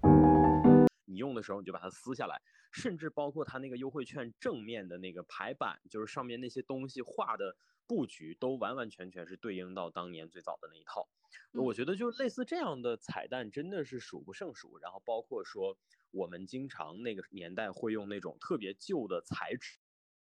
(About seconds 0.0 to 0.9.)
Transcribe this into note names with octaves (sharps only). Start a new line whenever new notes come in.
D#2 D#3 G3 B3 G#5
G#5
G#5
A5
D#3 G3 B3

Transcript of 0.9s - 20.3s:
你用的时候你就把它撕下来，甚至包括它那个优惠券正面的那个排版，就是上面那些东西画的布局，都完完全全是对应到当年最早的那一套。我觉得就类似这样的彩蛋真的是数不胜数，然后包括说我们经常那个年代会用那种特别旧的彩纸，